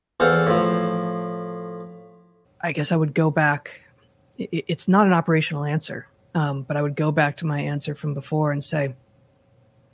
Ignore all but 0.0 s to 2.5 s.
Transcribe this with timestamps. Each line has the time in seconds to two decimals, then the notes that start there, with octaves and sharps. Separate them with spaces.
0.20 E2 A4 C5 F5 F#5
0.47 A2 F3